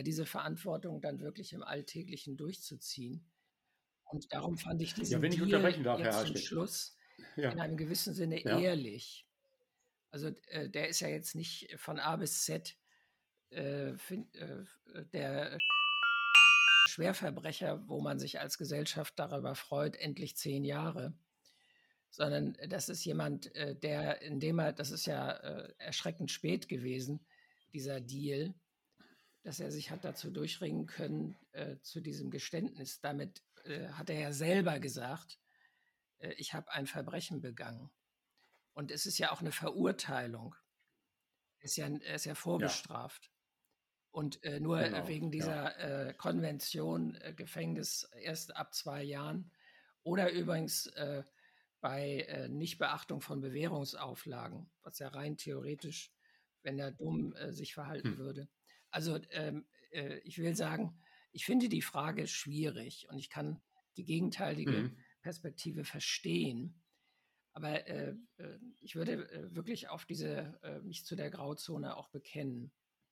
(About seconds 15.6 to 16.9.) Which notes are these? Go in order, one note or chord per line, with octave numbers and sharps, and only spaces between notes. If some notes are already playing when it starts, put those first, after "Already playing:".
Already playing: E7 F#7
D6
F6
D6 D#7 F7
G6